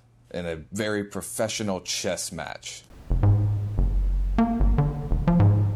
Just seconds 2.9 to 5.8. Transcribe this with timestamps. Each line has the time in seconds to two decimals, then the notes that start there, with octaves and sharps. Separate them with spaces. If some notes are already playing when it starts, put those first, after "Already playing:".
3.10 F1
3.23 G#2
3.78 F#1
4.38 A#3
4.60 G1
4.78 D3
5.11 E1
5.27 F3
5.40 G#2